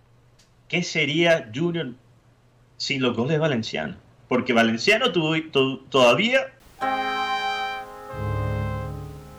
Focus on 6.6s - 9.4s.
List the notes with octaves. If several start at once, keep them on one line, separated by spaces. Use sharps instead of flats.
G#3 C4 G#4 G5
C#2 G#2 D3 C5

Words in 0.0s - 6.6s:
¿qué sería Junior sin los goles valencianos? Porque Valenciano todavía